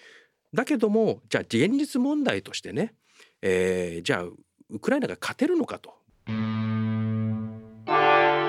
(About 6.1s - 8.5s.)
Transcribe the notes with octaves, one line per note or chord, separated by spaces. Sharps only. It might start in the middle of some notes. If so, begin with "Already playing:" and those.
A2
D3 F4 G4 A4